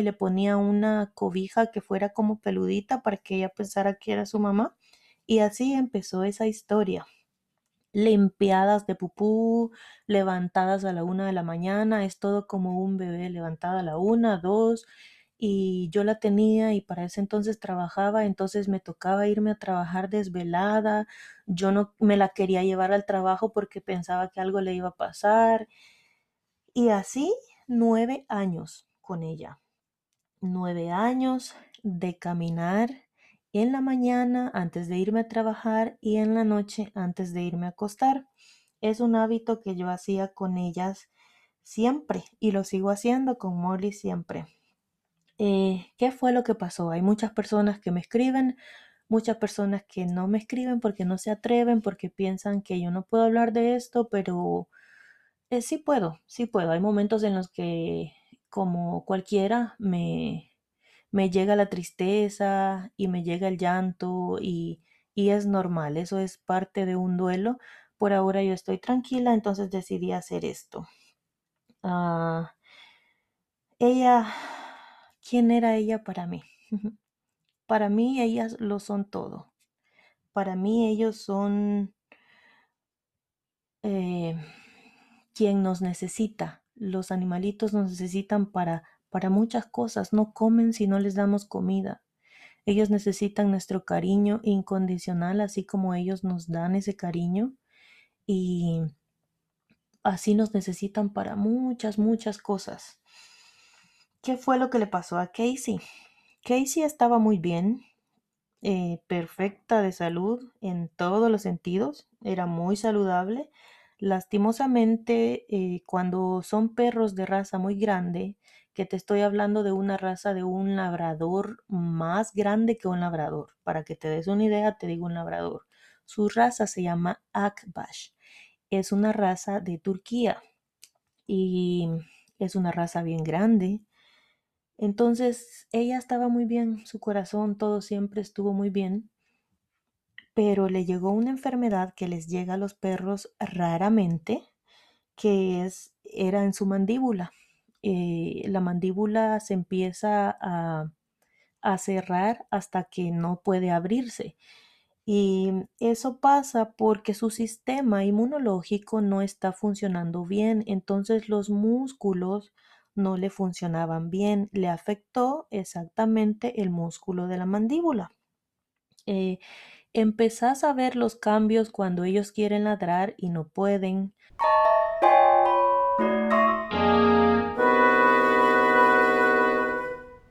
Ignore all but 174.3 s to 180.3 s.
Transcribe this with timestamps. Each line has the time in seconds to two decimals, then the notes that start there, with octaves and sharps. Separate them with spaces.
174.39 D#5 A5 A#5 C#6
174.65 E5
175.02 F4 C#5 D#5 G5 G#5 C6
175.45 C#5 B5
175.99 A3 E4 F#4 D5
176.31 E5 C6 C#6 D#6 E6 A#6
176.72 F2 A#3 D4 G#4 D#5
177.57 C2 D#3 B3 F#4 B4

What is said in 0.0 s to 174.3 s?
y le ponía una cobija que fuera como peludita para que ella pensara que era su mamá y así empezó esa historia. Limpiadas de pupú, levantadas a la una de la mañana, es todo como un bebé levantada a la una, dos, y yo la tenía y para ese entonces trabajaba, entonces me tocaba irme a trabajar desvelada, yo no me la quería llevar al trabajo porque pensaba que algo le iba a pasar. Y así nueve años con ella. Nueve años de caminar en la mañana antes de irme a trabajar y en la noche antes de irme a acostar. Es un hábito que yo hacía con ellas siempre y lo sigo haciendo con Molly siempre. Eh, ¿Qué fue lo que pasó? Hay muchas personas que me escriben, muchas personas que no me escriben porque no se atreven, porque piensan que yo no puedo hablar de esto, pero eh, sí puedo, sí puedo. Hay momentos en los que, como cualquiera, me, llega la tristeza y me llega el llanto y, y es normal, eso es parte de un duelo. Por ahora yo estoy tranquila, entonces decidí hacer esto. Ah, ella quién era ella para mí. para mí ellas lo son todo. Para mí ellos son eh, quien nos necesita. Los animalitos nos necesitan para, para muchas cosas. No comen si no les damos comida. Ellos necesitan nuestro cariño incondicional, así como ellos nos dan ese cariño. Y así nos necesitan para muchas, muchas cosas. ¿Qué fue lo que le pasó a Casey? Casey estaba muy bien, eh, perfecta de salud en todos los sentidos, era muy saludable. Lastimosamente, eh, cuando son perros de raza muy grande, que te estoy hablando de una raza de un labrador más grande que un labrador. Para que te des una idea, te digo un labrador. Su raza se llama Akbash. Es una raza de Turquía y es una raza bien grande. Entonces ella estaba muy bien, su corazón todo siempre estuvo muy bien, pero le llegó una enfermedad que les llega a los perros raramente, que es, era en su mandíbula. Eh, la mandíbula se empieza a, a cerrar hasta que no puede abrirse. Y eso pasa porque su sistema inmunológico no está funcionando bien, entonces los músculos no le funcionaban bien, le afectó exactamente el músculo de la mandíbula. Eh, empezás a ver los cambios cuando ellos quieren ladrar y no pueden,